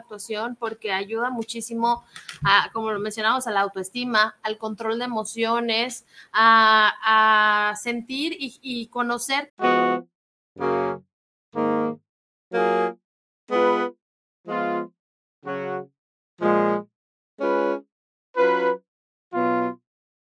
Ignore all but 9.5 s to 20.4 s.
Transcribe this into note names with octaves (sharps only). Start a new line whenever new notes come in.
F3 G#3 B3 F#4
F#2 C#3 F#3 A#3 C#4
G#2 D#3 A#3
F#3 A#3 F4 G#4
G#3 B3 F4 B4
F3 G#3 B3 F4
C#3 F#3 C#4 F#4
A#2 F3 G#3
G#3 C#4 F4 B4
F#3 C#4 F4 B4
B2 F#3 B3 F4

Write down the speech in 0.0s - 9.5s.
actuación porque ayuda muchísimo a, como lo mencionamos, a la autoestima, al control de emociones, a, sentir y, conocer